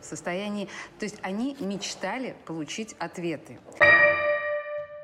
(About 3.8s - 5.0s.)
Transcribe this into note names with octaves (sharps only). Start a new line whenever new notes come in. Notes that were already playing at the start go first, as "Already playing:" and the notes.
D5 A#6 D7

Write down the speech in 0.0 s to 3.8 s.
в состоянии... То есть они мечтали получить ответы.